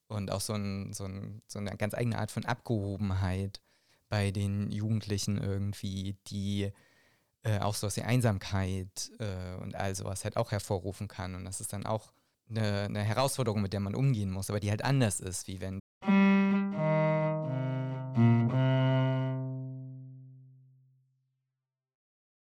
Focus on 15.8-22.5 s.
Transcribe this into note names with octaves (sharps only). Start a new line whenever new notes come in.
G3
D#3
C3
A#2
C3